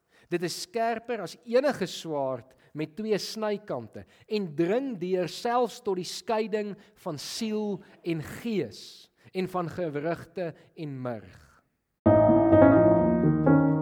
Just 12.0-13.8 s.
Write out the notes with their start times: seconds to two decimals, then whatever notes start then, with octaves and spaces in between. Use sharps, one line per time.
12.06 A1 D#4
12.29 A2
12.52 A1 D#4
12.61 C#4
12.71 D#4
12.76 F3
12.99 D#2
13.23 D#3
13.46 D#3 C#4